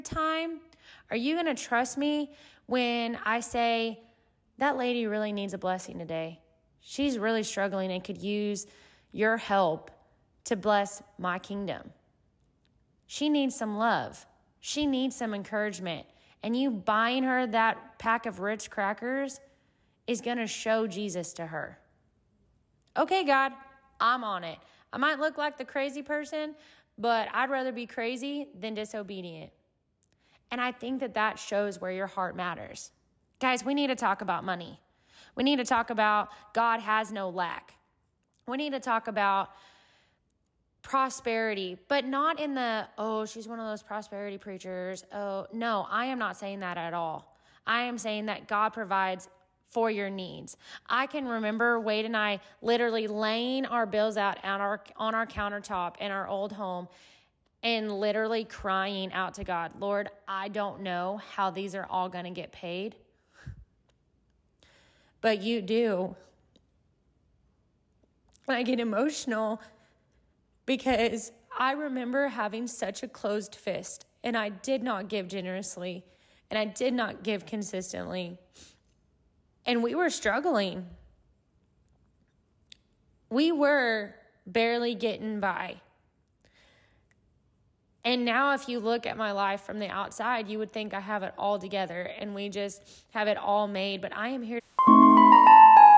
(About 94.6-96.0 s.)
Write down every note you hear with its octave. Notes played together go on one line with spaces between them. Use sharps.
C6
A3 C4 D#4 C#6
C6
B5
A#5
A5
G#5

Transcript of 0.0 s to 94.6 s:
time? Are you going to trust me when I say, that lady really needs a blessing today? She's really struggling and could use your help to bless my kingdom. She needs some love. She needs some encouragement. And you buying her that pack of Ritz crackers is going to show Jesus to her. Okay, God, I'm on it. I might look like the crazy person, but I'd rather be crazy than disobedient. And I think that that shows where your heart matters. Guys, we need to talk about money. We need to talk about God has no lack. We need to talk about prosperity, but not in the, oh, she's one of those prosperity preachers. Oh, no, I am not saying that at all. I am saying that God provides for your needs. I can remember Wade and I literally laying our bills out on our, on our countertop in our old home and literally crying out to God, Lord, I don't know how these are all going to get paid, but you do. I get emotional because I remember having such a closed fist and I did not give generously and I did not give consistently. And we were struggling. We were barely getting by. And now, if you look at my life from the outside, you would think I have it all together and we just have it all made. But I am here